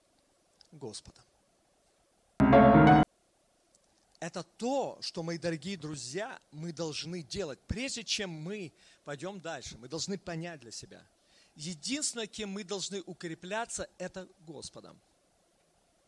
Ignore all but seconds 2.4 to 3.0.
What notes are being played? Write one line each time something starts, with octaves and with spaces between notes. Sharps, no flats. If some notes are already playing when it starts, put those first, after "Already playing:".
Already playing: C#2 C3
A3 C#5 F5
D#3
F#5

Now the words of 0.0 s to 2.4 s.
Господом.